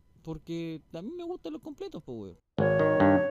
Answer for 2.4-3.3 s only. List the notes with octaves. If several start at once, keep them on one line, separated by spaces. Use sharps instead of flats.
G#1 C#5
D#3
G2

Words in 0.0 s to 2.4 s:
Porque a mí me gustan los completos, pues, weón.